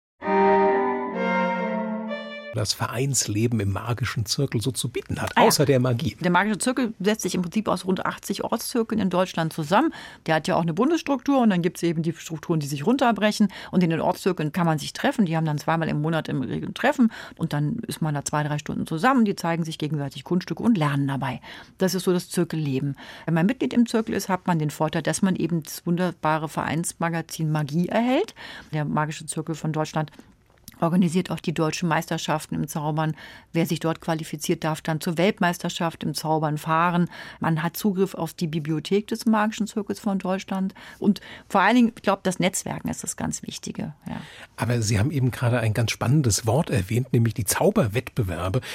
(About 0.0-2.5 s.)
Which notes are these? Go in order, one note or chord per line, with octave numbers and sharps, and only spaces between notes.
G3 D#4 F4 G4
B3 D4
F#3 A#3 A#4 C5 A#5
A3
D5